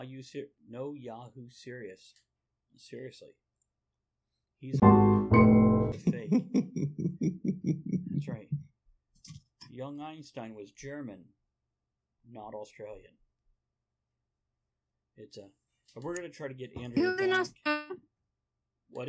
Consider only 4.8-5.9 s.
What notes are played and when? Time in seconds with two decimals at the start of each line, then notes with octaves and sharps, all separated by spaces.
4.82 G#1 F#4 G4 F#5 A5 C6
5.31 F1 A2 B3 C6 C#7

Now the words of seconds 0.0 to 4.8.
you ser- no Yahoo Serious. Seriously, he's